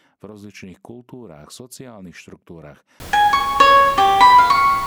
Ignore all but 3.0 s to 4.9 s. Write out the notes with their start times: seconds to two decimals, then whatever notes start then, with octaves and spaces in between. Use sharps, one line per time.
3.13 G#5
3.33 C#6
3.60 C#5
3.98 G4
4.21 B5
4.38 F5
4.50 C#6